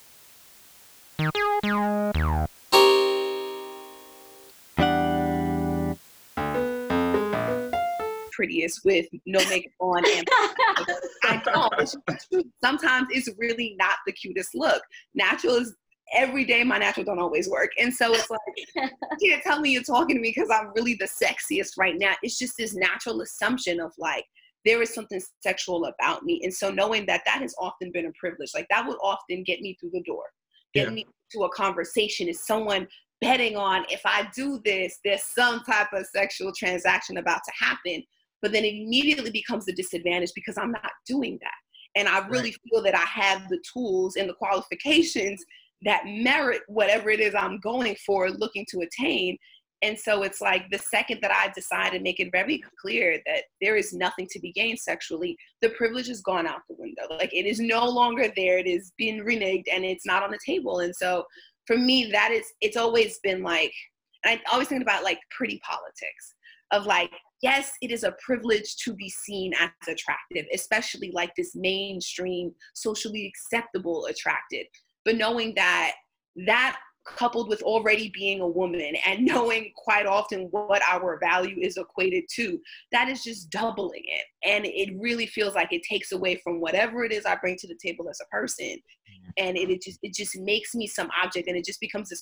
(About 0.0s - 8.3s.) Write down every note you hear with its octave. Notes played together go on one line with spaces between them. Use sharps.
D#3
G#4
G#3
D#2
C4 D#4 G4 A#4 C#5
E2 G3 D4 F#5
D2
B3
F2
G#3
A#1
B3
F5
A4